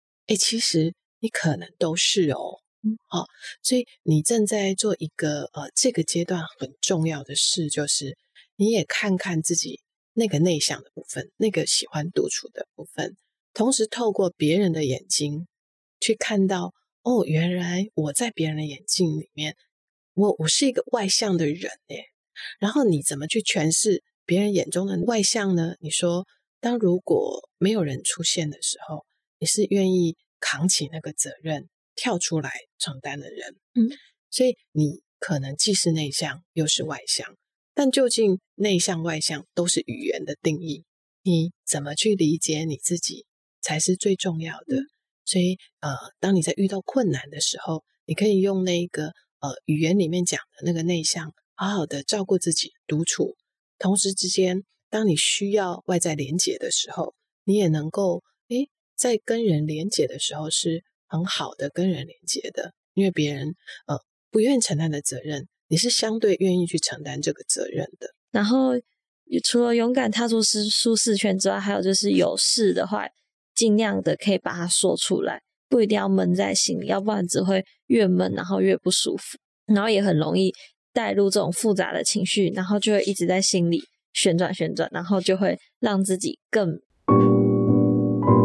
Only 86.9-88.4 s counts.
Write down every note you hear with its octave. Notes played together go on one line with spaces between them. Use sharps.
A#2 G3 B3 D4 C#6
A#2 G3 B3 D4
B5
A#2 G3 B3 D4 C6